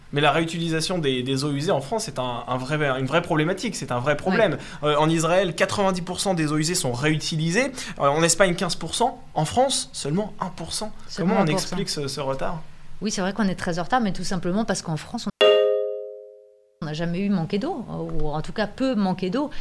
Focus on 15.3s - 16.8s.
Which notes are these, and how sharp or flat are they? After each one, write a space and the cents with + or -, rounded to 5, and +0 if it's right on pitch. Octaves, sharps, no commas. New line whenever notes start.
G#4 +0 C5 +0 D#5 +0